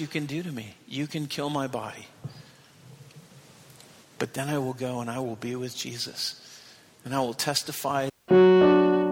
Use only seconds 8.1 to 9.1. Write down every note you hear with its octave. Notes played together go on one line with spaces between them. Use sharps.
F#3 F#4
D4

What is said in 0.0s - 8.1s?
you can do to me? You can kill my body. But then I will go and I will be with Jesus. And I will testify